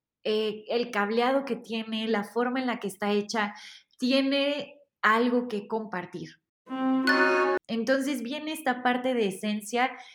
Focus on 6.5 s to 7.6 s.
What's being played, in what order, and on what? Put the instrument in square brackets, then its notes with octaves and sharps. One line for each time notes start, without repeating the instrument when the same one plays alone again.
[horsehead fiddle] C4
[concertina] C#4 D#4 G#5 [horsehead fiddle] F#4 C#5 [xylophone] F#6 A6